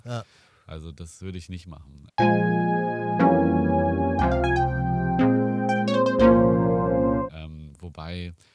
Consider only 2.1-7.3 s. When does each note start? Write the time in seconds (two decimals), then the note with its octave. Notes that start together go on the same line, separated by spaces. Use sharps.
2.18 A#2 F3 G#3 G#5
3.19 F2 E3 G3 A#3 C#4
4.19 C#2 C3 F3 G5
4.31 F5
4.44 G#5
4.56 G5
5.19 A#2 G#3 C4
5.69 G5
5.88 C#5
5.94 C5
6.06 C5
6.19 C2 A#2 F3 A#3 C#4 C5